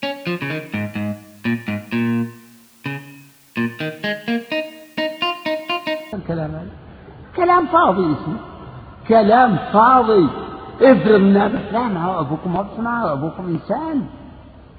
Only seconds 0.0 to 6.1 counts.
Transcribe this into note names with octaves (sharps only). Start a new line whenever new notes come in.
C#4
F3
C#3
D#3
G#2
G#2
A#2
G#2
A#2
C#3
A#2
D#3
G#3
A#3
D#4
D#4
F4
D#4
F4
D#4